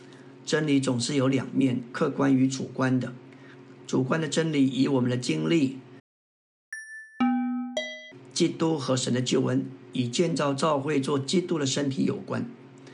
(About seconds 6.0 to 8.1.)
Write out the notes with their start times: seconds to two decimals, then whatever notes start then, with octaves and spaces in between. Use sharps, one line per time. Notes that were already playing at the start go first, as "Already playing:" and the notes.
6.73 A6
7.20 B3
7.77 D#5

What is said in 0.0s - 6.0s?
真理总是有两面，客观与主观的。主观的真理以我们的经历、